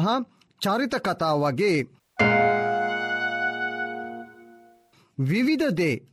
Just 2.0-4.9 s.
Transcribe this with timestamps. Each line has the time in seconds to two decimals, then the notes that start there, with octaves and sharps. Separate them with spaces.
2.19 A#2 G#3 F5 F#5 C7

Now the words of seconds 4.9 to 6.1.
විවිධදේ